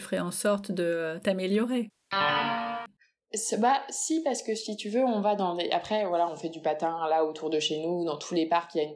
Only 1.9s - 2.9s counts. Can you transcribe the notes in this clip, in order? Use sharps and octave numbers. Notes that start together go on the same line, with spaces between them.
G3
D3
B3
A#3